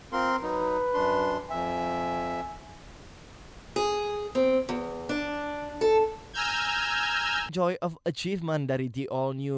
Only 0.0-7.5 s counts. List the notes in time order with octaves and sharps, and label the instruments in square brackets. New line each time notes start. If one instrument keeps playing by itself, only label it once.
[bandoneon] C4 A#4 C6 [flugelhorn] F4
[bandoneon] F#3 D#4 [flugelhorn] B4
[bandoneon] F#2 D4 C6
[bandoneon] F2 E5 [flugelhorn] G#5
[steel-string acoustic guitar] G#4
C4
E2
D4
A4
[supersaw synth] G#5 A#5 E6 F6 G6 G#6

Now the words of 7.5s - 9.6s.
joy of achievement dari the all new